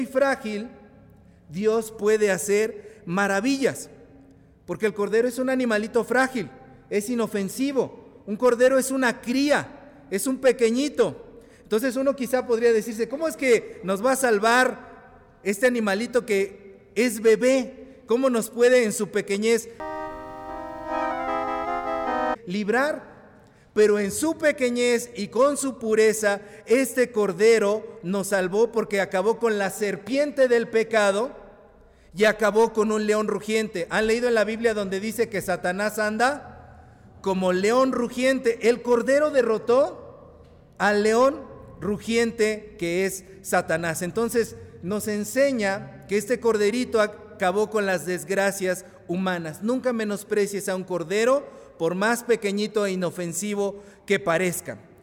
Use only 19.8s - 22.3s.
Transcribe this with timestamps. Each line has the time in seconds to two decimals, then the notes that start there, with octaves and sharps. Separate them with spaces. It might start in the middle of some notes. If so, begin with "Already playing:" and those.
Already playing: D#4 G4 D#5
20.09 C4
20.48 E4
20.88 C4 G#5
21.01 G5
21.10 F#5
21.19 F5
21.27 E4 G#4 E5
21.47 E4 E5
21.66 C4 F4 F5
21.86 E4 E5
22.06 B3 D#4 D#5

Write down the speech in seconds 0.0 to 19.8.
y frágil Dios puede hacer maravillas. Porque el cordero es un animalito frágil, es inofensivo. Un cordero es una cría, es un pequeñito. Entonces uno quizá podría decirse, ¿cómo es que nos va a salvar este animalito que es bebé? ¿Cómo nos puede en su pequeñez